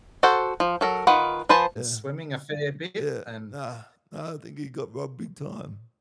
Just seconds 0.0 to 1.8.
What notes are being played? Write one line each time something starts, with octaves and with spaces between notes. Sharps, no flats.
F#4 A4 C5 F#5
F3
F#3 A4 A#4
D#3 F4 B4 F#5
F3 B4 C5 G#5 A5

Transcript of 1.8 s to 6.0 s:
in swimming a fair bit. Yeah, And nah, nah, I think he got robbed big time.